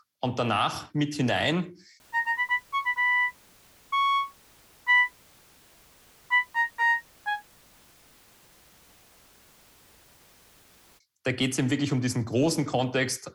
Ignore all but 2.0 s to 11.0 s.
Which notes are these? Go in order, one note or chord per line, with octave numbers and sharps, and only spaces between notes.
A#5
A#5
B5
B5
C#6
B5
B5
C#6
B5
B5
A#5
A#5
G#5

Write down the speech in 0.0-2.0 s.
und danach mit hinein.